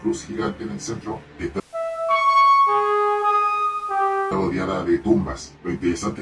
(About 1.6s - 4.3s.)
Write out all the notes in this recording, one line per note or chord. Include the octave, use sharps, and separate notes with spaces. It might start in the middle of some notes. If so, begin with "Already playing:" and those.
E5
C#6
G#4
D#6
G4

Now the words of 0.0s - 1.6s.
cruz gigante en el centro, que está